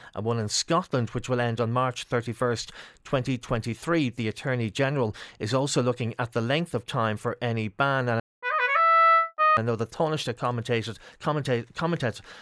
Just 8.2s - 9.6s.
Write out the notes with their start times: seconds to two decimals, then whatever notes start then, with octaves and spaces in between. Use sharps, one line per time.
8.44 B4
8.51 D#5
8.59 B4
8.68 C#5
8.76 E5
9.39 D#5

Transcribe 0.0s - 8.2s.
and one in Scotland, which will end on March 31st, 2023. The Attorney General is also looking at the length of time for any ban, and